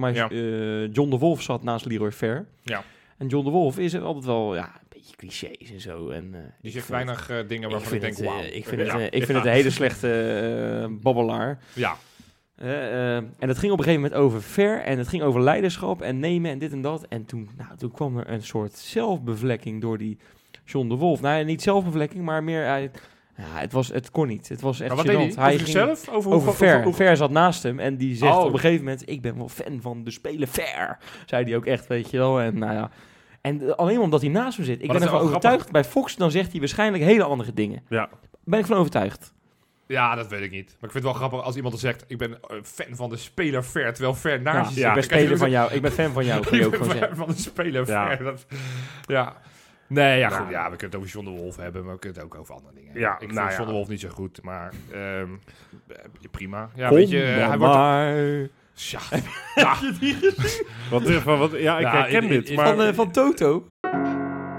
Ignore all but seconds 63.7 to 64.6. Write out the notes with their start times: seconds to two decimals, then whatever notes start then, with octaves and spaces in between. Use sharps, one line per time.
63.84 F#4
63.92 F#1 F#2 C#3 F4